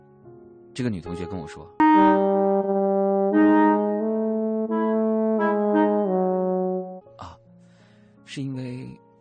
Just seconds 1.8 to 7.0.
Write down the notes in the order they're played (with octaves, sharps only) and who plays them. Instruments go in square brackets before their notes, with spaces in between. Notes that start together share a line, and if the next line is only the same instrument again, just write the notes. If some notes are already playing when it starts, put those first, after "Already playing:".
Already playing: [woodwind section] D#4
[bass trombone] G3
G3
[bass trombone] G#3 [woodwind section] D#4
[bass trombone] A3
[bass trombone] A3 [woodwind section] E4
[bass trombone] G#3 [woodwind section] E4
[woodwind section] D#4
[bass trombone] F#3